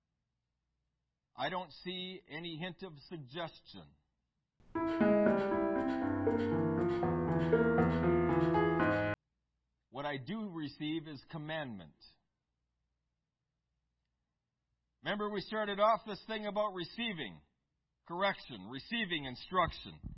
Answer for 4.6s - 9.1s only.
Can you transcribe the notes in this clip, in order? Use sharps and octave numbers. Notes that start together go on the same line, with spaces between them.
E4
G#3
G3
E4
C4
G2
A#3
E3
F3
E2
E3
A#3
E2
F3
E3
G#4
G#2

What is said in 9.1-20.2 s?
What I do receive is commandment. Remember, we started off this thing about receiving correction, receiving instruction.